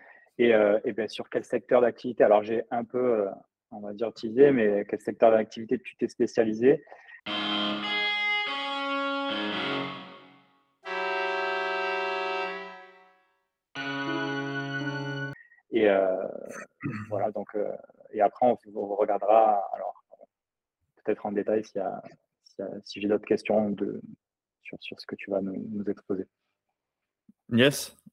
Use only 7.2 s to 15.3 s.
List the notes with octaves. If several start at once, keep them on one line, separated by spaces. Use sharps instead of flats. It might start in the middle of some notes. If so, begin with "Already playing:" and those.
G#2 F4
G#4
C#4
G#2
F#2 C#3
F#3 E4 G4
C#3 F#6
E4
D4 F#6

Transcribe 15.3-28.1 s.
Et voilà, donc, et après, on, on regardera, alors, peut-être en détail s'il y a si, j'ai d'autres questions sur, ce que tu vas nous, exposer. Yes.